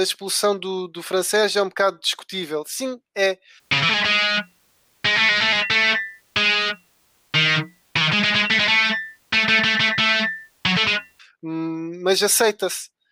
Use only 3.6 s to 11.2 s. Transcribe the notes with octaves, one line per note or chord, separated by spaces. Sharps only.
C#3
E3
A3
G#3
G#3
G#3
A3
G#3
A3
G#3
A3
G#3
D#3
E3
D#3
G#3
G#3
G#3
A3
G#3
A3
A3
A3
A3
A3
A3
F#3
A3
G#3